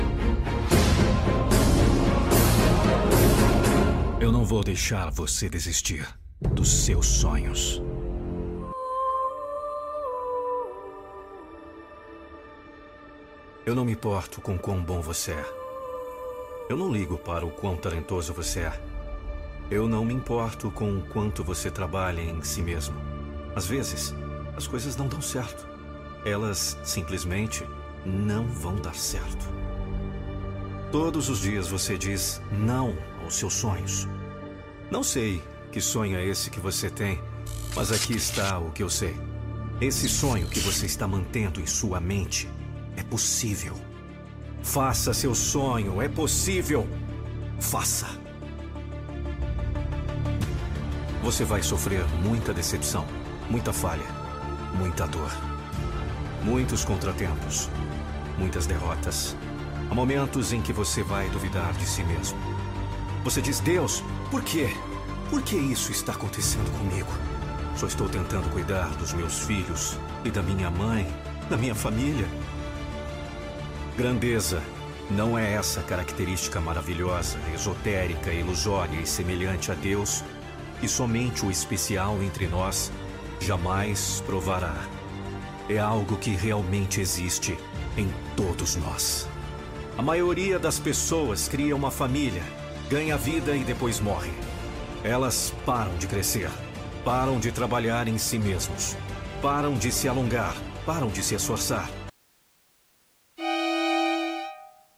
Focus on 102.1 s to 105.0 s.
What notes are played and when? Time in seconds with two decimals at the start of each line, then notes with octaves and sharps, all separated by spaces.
103.41 E4 D#5 F#5 G5